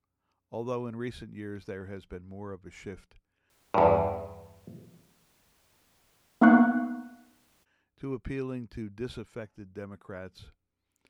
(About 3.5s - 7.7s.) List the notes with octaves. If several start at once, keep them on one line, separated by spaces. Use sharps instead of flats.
E2 G2
A#3 B3 D#4 F5 C#6 F#6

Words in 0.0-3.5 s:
although in recent years there has been more of a shift